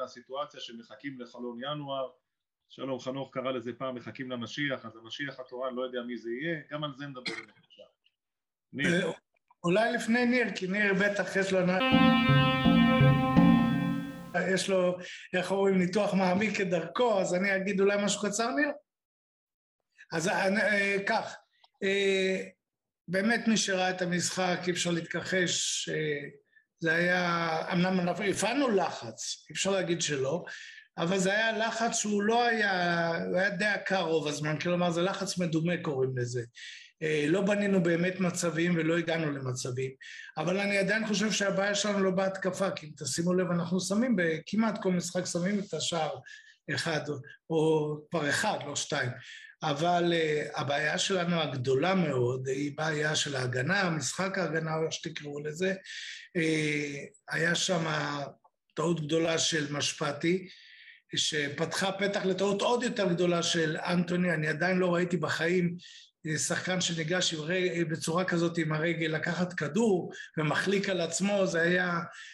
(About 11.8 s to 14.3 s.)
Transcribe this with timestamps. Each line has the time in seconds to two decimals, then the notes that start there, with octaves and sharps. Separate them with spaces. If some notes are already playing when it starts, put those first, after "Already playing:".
Already playing: C4
11.92 F3 A#3 C#4
12.28 C#3
12.65 F3 A#3 C#4
13.00 C#3 C4
13.36 F3 A#3 C#4